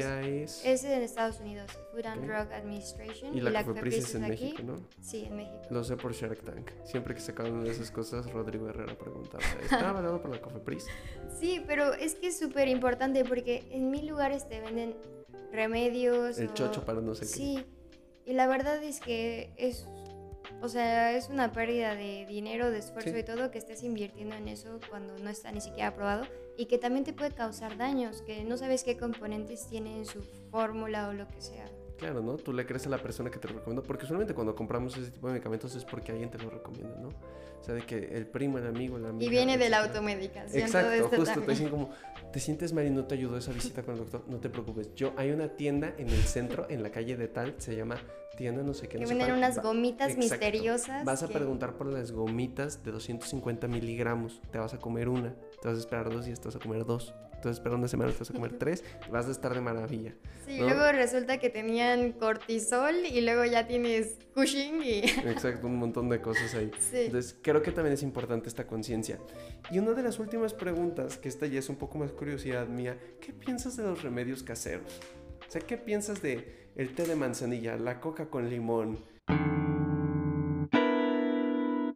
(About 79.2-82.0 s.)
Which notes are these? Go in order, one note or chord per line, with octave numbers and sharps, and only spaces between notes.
F2 D3 D#3
B3 D4 E4 A#4 B4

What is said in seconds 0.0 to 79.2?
La FDA es... Es en Estados Unidos, Food and Drug Administration. Y la, COFEPRIS, es en México, ¿no? Sí, en México. Lo sé por Shark Tank. Siempre que sacaban una de esas cosas, Rodrigo Herrera preguntaba, ¿está avalado por la COFEPRIS? Sí, pero es que es súper importante porque en mil lugares te venden remedios. El chocho para no sé qué. Sí, y la verdad es que es o sea, es una pérdida de dinero, de esfuerzo y todo que estés invirtiendo en eso cuando no está ni siquiera aprobado y que también te puede causar daños, que no sabes qué componentes tiene en su fórmula o lo que sea. Claro, ¿no? Tú le crees a la persona que te lo recomendó, porque usualmente cuando compramos ese tipo de medicamentos es porque alguien te lo recomienda, ¿no? O sea, de que el primo, el amigo, la amiga... Y viene de la automedicación. Exacto, justo te dicen como, te sientes mal y no te ayudó esa visita con el doctor, no te preocupes. Yo, hay una tienda en el centro, en la calle de tal, se llama tienda no sé qué. Que venden unas gomitas misteriosas. Vas a preguntar por las gomitas de 250 miligramos, te vas a comer una, te vas a esperar dos días, te vas a comer dos entonces espera una semana, te vas a comer tres, vas a estar de maravilla. Sí, luego resulta que tenían cortisol y luego ya tienes Cushing y... Exacto, un montón de cosas ahí. Sí. Entonces creo que también es importante esta conciencia. Y una de las últimas preguntas, que esta ya es un poco más curiosidad mía, ¿qué piensas de los remedios caseros? O sea, ¿qué piensas de el té de manzanilla, la coca con limón,